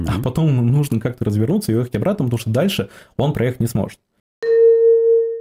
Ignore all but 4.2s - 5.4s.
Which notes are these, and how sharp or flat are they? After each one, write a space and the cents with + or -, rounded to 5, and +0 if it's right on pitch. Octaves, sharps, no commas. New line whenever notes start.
A#4 -30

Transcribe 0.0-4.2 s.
а потом нужно как-то развернуться и ехать обратно, потому что дальше он проехать не сможет.